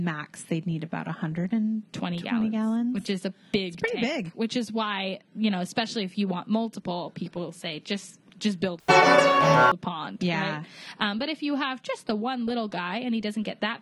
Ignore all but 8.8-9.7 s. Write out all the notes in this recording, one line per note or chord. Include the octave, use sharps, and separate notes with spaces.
F3 F#4 A4
B3 C#4 D5
C#5
D#2 A3
B2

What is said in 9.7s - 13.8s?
a pond Yeah. right? um, but if you have just the one little guy and he doesn't get that